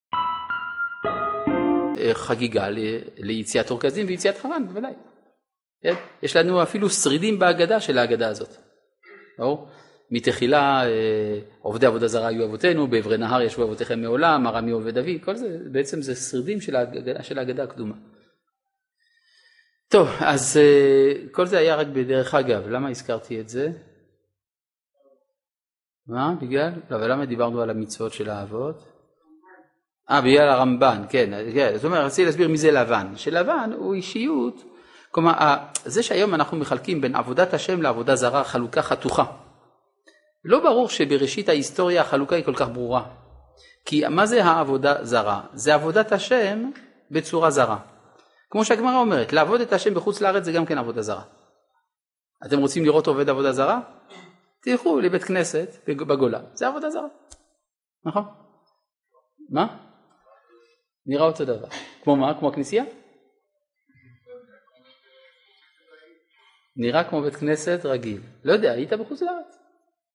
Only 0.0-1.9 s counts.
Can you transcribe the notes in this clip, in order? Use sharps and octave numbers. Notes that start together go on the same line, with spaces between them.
B5 E6
F6
G#4 E5 D#6
D4 F4 C5